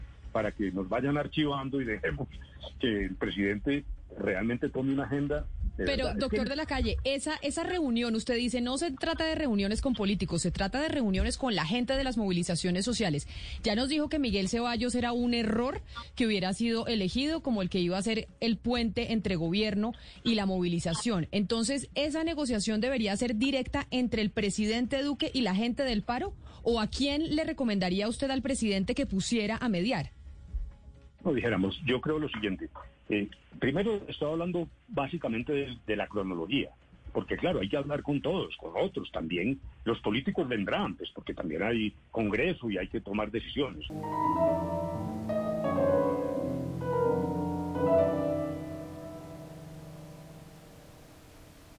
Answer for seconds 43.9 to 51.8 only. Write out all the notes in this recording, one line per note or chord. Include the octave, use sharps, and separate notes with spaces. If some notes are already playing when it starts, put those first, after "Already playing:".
Already playing: G#2 D#3
A#5
B5
F2 C#3 E3 A#5
E5
D5
A2 E3
D#5
F#2 D3 C#5
C5
B4
F2 C3 E3
B4
A#4
F2 D3
F#2 D#3 B4
E5
D5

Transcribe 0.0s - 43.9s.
para que nos vayan archivando y dejemos que el presidente realmente tome una agenda pero, doctor de la calle, esa, esa reunión, usted dice, no se trata de reuniones con políticos, se trata de reuniones con la gente de las movilizaciones sociales. Ya nos dijo que Miguel Ceballos era un error que hubiera sido elegido como el que iba a ser el puente entre gobierno y la movilización. Entonces, ¿esa negociación debería ser directa entre el presidente Duque y la gente del paro? ¿O a quién le recomendaría usted al presidente que pusiera a mediar? No dijéramos, yo creo lo siguiente. Eh, primero, estaba hablando básicamente de, la cronología, porque claro, hay que hablar con todos, con otros también. Los políticos vendrán, pues porque también hay Congreso y hay que tomar decisiones.